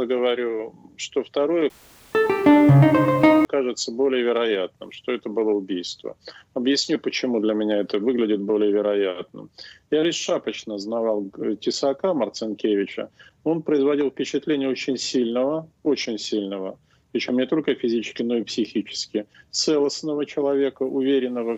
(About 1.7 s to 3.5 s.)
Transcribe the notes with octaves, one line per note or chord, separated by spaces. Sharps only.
A4
G4
D4
C#3
D#4
C5
C5
D#4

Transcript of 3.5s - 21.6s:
кажется более вероятным, что это было убийство. Объясню, почему для меня это выглядит более вероятным. Я лишь шапочно знавал э, Тесака Марцинкевича. Он производил впечатление очень сильного, очень сильного, причем не только физически, но и психически, целостного человека, уверенного